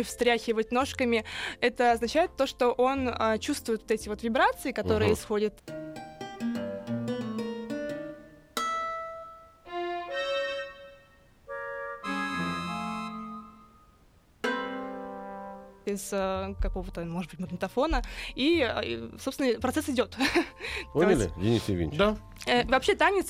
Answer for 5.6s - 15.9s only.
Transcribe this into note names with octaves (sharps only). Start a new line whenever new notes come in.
D#3
G5
G4
A#3
G2
A#2
B3
A3
A#4
D4
D#3
E5
F4
C#5 E6 G6 A#6
A#4 C#5 D6
G3 C#4 G#4 B5 C6 D#6 E6 G#6
F2 E3
A3 F5 G#5 C#6
D#6
G3 C4 B4 G6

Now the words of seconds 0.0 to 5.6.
встряхивать, ножками, это означает то, что он а, чувствует вот эти вот вибрации, которые Мгм. исходят